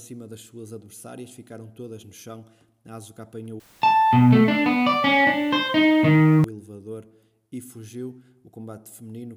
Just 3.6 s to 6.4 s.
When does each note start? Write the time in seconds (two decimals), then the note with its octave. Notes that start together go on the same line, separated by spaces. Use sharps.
3.83 A5
4.13 B2
4.32 A3
4.48 D4
4.66 B3
4.86 D5
5.04 C#4
5.27 D4
5.53 C5
5.74 D#4
6.04 D#3